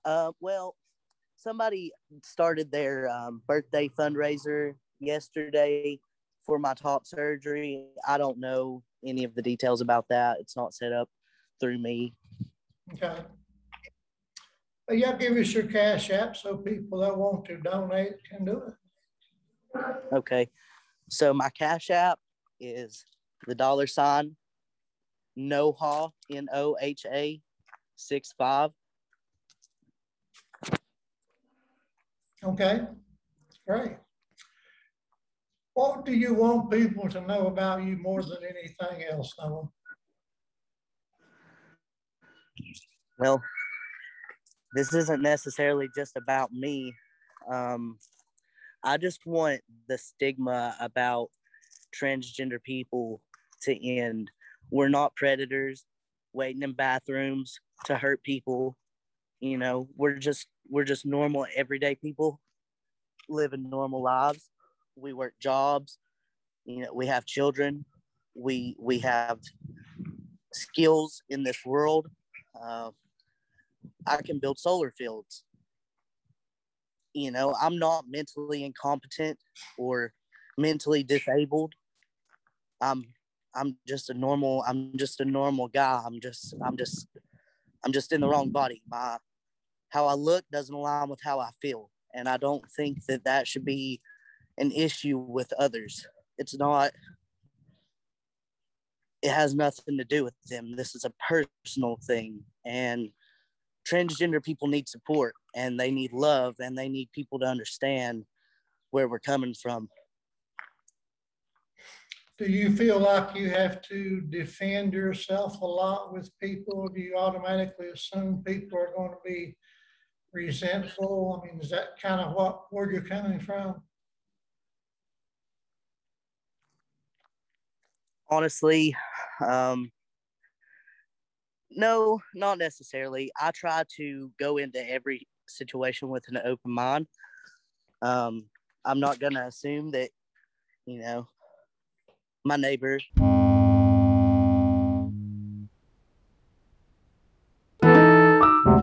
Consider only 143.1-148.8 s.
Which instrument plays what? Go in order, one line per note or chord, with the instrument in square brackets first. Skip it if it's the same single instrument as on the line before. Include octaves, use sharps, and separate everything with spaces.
[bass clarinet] F2 [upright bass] G#2
[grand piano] E3 [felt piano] B3 [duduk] A4
[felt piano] D#4
[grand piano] D6 E6
[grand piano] G#1 D2 [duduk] C3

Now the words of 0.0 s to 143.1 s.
uh, well, somebody started their um, birthday fundraiser yesterday for my top surgery. I don't know any of the details about that. It's not set up through me. Okay. Yeah, give us your cash app so people that want to donate can do it. Okay. So my Cash App is the dollar sign NOHA, N O H A, six five. Okay, great. What do you want people to know about you more than anything else, Noah? Well, this isn't necessarily just about me. Um, I just want the stigma about transgender people to end. We're not predators waiting in bathrooms to hurt people. You know, we're just we're just normal everyday people living normal lives. We work jobs. You know, we have children. We we have skills in this world. Uh, I can build solar fields. You know, I'm not mentally incompetent or mentally disabled. I'm I'm just a normal I'm just a normal guy. I'm just I'm just I'm just in the wrong body. My how I look doesn't align with how I feel, and I don't think that that should be an issue with others. It's not it has nothing to do with them. This is a personal thing and transgender people need support and they need love and they need people to understand where we're coming from. Do you feel like you have to defend yourself a lot with people? Do you automatically assume people are going to be resentful? I mean, is that kind of what, where you're coming from? Honestly, um, no, not necessarily. I try to go into every situation with an open mind. Um, I'm not going to assume that, you know, my neighbor